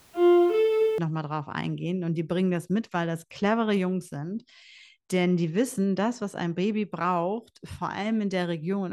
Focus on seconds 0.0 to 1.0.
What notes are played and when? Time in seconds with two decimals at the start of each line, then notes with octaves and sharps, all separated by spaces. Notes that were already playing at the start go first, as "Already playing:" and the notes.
0.16 F4
0.52 A4